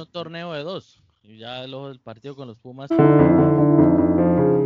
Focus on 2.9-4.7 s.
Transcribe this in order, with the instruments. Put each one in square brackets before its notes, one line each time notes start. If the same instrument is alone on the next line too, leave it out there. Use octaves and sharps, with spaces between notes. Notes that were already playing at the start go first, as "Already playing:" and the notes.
Already playing: [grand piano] E4
[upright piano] D3
[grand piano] D#4
D4
[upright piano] F2
[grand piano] E4
[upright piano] D3 [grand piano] D#4
[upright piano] D3 [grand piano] D4
[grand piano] E4
[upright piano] F2 [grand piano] D#4
[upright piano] F2
F3
C#3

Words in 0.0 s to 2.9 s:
un torneo de dos, ya el partido con los Pumas,